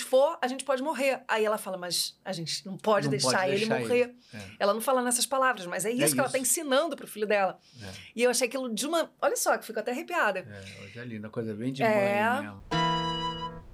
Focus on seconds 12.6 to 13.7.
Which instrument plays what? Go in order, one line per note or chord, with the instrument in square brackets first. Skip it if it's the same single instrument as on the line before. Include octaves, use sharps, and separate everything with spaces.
[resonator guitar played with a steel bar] E3 A#3 [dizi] B5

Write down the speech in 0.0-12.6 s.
for, a gente pode morrer. Aí ela fala, mas a gente não pode não deixar pode ele deixar morrer. Ele. É. Ela não fala nessas palavras, mas é isso é que isso. ela tá ensinando pro filho dela. É. E eu achei aquilo de uma. Olha só, que fico até arrepiada. É, hoje é linda, coisa bem de é, mãe mesmo.